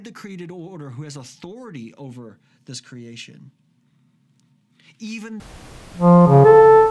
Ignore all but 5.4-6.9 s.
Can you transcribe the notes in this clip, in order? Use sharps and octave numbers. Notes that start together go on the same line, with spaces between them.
F3
C#3
A4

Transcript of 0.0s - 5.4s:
the created order, who has authority over this creation. Even